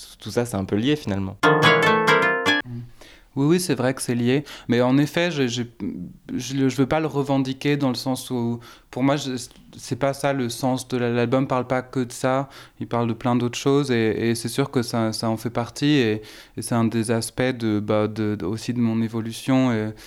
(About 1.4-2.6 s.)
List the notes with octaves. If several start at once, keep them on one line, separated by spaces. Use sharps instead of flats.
D3 D#3 F3
B2 E3 G#3 B4 C#5 F5
A3 A4
G3 C4 E4 A#4
F4
D4 D5 G#5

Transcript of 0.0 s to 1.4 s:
tout ça, c'est un peu lié finalement.